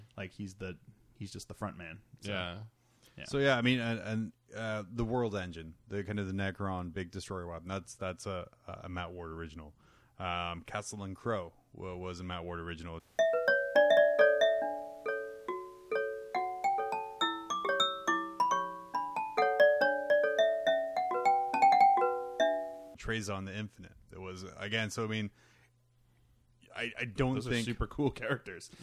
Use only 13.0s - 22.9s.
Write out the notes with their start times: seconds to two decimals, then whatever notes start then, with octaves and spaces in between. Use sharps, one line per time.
13.19 E5
13.33 B4
13.48 C#5
13.75 D4 D5
13.90 E5
13.97 D5
14.19 A4 C#5 D5
14.41 E5
14.62 D4
15.06 A4 C#5
15.48 F#4
15.92 A4 C#5
16.35 F#4 F#5
16.64 G5
16.78 A4 C#5
16.92 A5
17.21 E4 E6
17.50 D6
17.65 G4 C#5
17.80 E6
18.08 E4 D6
18.40 B5
18.51 G4 C#5 C#6
18.94 D4 B5
19.16 A5
19.37 A4 F#5
19.42 C#5
19.60 D5
19.81 D4 C#5
20.10 D5
20.23 A4 C#5
20.39 E5
20.67 C#4 E5
20.97 F#5
21.11 F#4 B4
21.25 G5
21.53 C#4 A5
21.62 G5
21.72 F#5
21.81 G5
21.97 F#4 B4
22.40 D4 E5